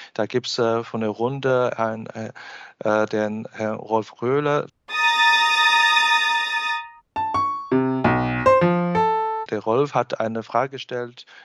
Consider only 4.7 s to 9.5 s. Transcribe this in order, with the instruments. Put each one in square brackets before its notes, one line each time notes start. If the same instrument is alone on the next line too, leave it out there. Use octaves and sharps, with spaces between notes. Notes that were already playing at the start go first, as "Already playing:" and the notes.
[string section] A#5 D#6 A6
[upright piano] A5
C#6
C3
B1
C5
F3
A4